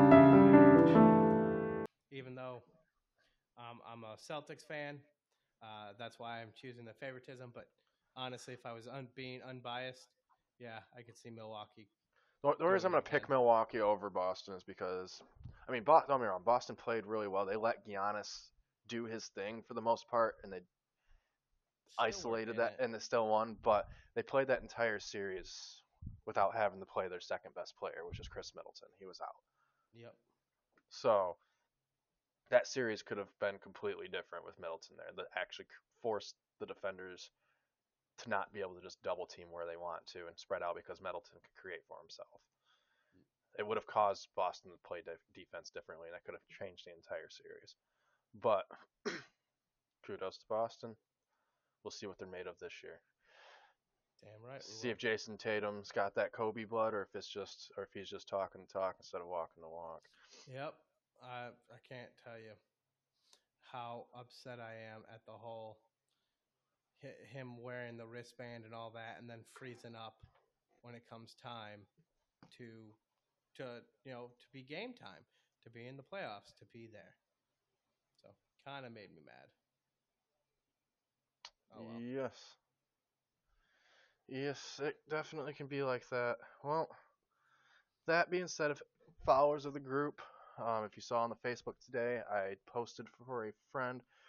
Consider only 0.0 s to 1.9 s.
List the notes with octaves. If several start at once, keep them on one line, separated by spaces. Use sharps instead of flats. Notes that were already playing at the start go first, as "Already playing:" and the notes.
Already playing: C#3 G3 D4
C#3 E5
G3
D4
E3
A3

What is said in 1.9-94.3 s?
Even though um, I'm a Celtics fan, uh, that's why I'm choosing the favoritism. But honestly, if I was un- being unbiased, yeah, I could see Milwaukee. The the reason I'm Going gonna pick. Milwaukee over Boston is because, I mean, Boston, don't get me wrong, Boston played really well. They let Giannis do his thing for the most part, and they Still isolated that, it. and they still won. But they played that entire series without having to play their second best player, which is Khris Middleton. He was out. Yep. So that series could have been completely different with Middleton there. That actually forced the defenders to not be able to just double team where they want to and spread out because Middleton could create for himself. It would have caused Boston to play def- defense differently, and that could have changed the entire series. But kudos to Boston. We'll see what they're made of this year. Damn right. See if Jayson Tatum's got that Kobe blood, or if it's just, or if he's just talking the talk instead of walking the walk. Yep. I I can't tell you how upset I am at the whole him wearing the wristband and all that, and then freezing up when it comes time to to you know to be game time, to be in the playoffs, to be there. So kind of made me mad. Oh well. Yes. Yes, it definitely can be like that. Well, that being said, if followers of the group, um, if you saw on the Facebook today, I posted for a friend